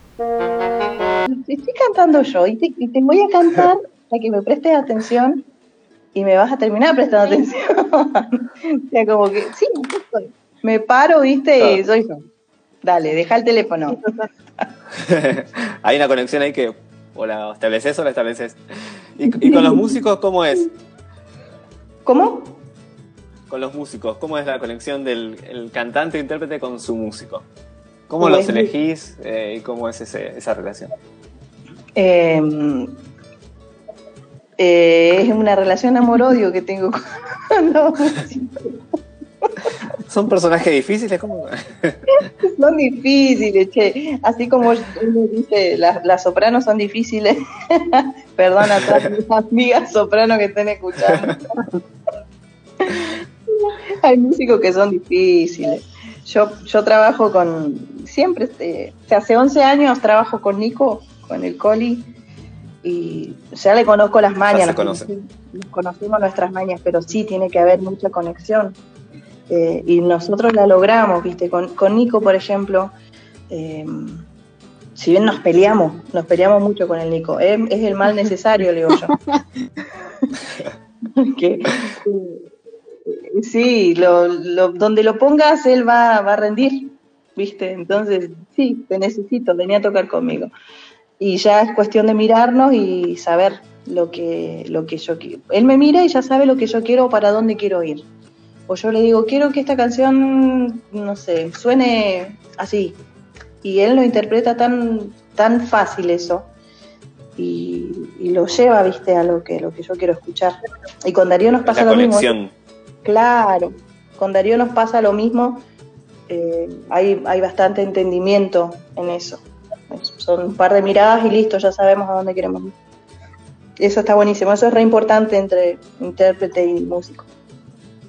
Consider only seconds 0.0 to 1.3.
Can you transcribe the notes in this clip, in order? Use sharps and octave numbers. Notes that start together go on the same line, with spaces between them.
A#3
F3
F#3
G#3
F#3 G#3